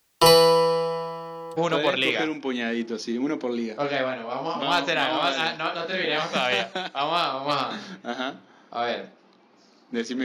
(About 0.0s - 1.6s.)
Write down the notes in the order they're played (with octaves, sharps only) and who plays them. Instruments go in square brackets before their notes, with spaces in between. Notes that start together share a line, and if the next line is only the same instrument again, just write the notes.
[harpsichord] E3 B4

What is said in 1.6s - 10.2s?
podés- uno por liga. escoger un puñadito, sí, uno por liga. Ok, bueno, vamos, vamos, Vamos, a hacer algo. vamos a- no, no terminemos todavía. Vamos a, vamos a, Ajá. a ver. Decime